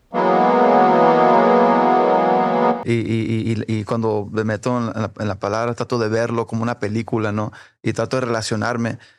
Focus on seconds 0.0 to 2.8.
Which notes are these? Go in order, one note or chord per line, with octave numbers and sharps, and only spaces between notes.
E3 F#3 G#3 A#3 B3